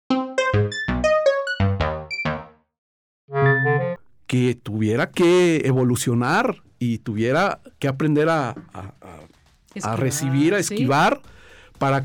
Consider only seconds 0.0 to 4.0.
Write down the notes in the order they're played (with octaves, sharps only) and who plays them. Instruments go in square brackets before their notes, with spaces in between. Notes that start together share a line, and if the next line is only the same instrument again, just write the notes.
[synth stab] C4
C5
G#2
A6
B1
D#5
C#5
F#6
G2
D#2
D7
D#2
[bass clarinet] C#3
[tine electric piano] C3 A6
[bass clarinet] D3
F3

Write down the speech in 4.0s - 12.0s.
que tuviera que evolucionar y tuviera que aprender a, a- a- a Esquivar, recibir, a sí. esquivar, para